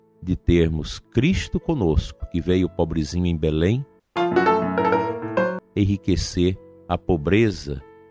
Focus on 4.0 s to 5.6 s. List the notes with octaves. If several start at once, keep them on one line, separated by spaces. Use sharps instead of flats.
F3 F4
F#2 F#4
A3 A4
F#2
A2 A#4
A4
A2 A#4
A#3
A2
F#3 C5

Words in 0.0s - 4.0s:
de termos Cristo conosco, que veio pobrezinho em Belém